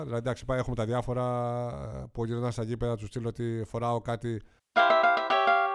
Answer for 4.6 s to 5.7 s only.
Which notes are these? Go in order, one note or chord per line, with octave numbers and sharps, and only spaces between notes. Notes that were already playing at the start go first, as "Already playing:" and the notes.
E4 G4 C5 F5
E5
F5
E5
G4 C#5 E5
F5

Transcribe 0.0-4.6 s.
Δηλαδή, εντάξει, πάει, έχουμε τα διάφορα ε, που γυρνάνε στα γήπεδα, τους στείλω ότι φοράω κάτι